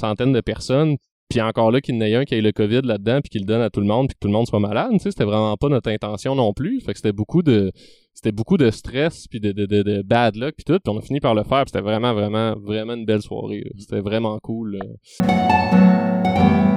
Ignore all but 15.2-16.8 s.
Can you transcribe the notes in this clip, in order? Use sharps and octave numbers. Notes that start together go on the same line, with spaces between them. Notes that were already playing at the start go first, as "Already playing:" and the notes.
Already playing: A2 F#3 B3
F#5
A5
A2 F#3 B3
F#5
A2 E3 G3 B3 G5